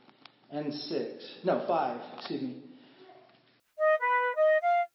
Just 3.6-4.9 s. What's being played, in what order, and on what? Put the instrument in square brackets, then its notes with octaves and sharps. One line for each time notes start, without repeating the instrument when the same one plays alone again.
[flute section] D#5
B4
D#5
F5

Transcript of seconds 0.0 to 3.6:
and 6, no, 5, excuse me,